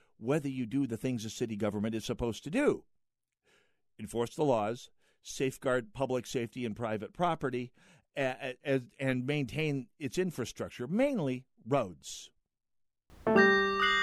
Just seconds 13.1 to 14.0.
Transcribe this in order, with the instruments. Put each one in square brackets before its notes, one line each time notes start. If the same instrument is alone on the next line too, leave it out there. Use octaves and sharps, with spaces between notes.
[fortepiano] A3
[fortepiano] G3 [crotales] D6 G6 A#6
[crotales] D#6 F#6 C7 F#7